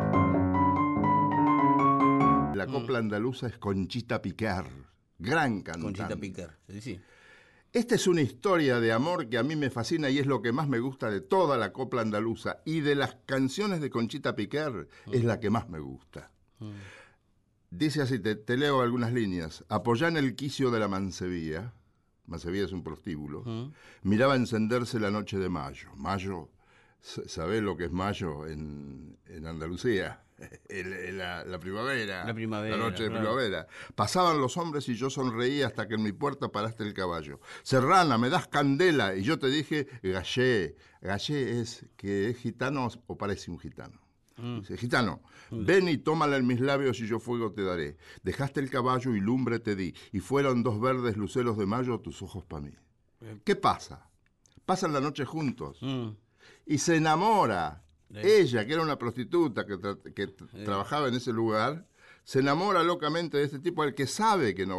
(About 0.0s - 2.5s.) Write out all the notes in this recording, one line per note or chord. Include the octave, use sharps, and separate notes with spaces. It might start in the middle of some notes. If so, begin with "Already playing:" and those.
Already playing: G#1
F#2 C6
F#2
D3 B5
D3 C6
G#1
B5
D3
A#5
D3
C6
C#3 B5
C#3 C#6
C#3 C6
D2 C#6